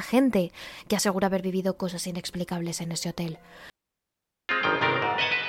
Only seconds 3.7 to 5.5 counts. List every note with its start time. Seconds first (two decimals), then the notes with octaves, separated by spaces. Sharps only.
4.49 G#3 C4 F4
4.63 G1 D#3 F3 G5
4.81 G1 C3 D#3 D4 A#4
5.02 G#2
5.18 B4 D#5 E5 F#5 G#5 A5
5.32 B4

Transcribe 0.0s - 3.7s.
gente que asegura haber vivido cosas inexplicables en ese hotel.